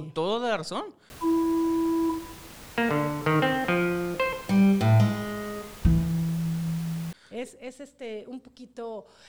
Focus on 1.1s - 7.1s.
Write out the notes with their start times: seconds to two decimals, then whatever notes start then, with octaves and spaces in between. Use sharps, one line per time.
1.22 E4
2.78 A#3
2.91 D3
3.26 D#3
3.42 C4
3.68 F3
4.20 C5
4.49 G3
4.81 A2
5.00 G#3
5.85 E3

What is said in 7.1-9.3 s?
Es, es, este, un poquito